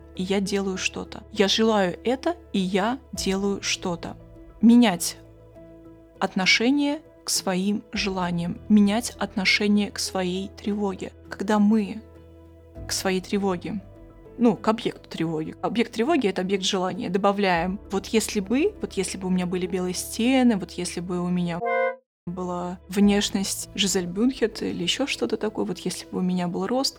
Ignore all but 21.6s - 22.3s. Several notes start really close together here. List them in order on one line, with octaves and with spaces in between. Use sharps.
A#3 C5 B4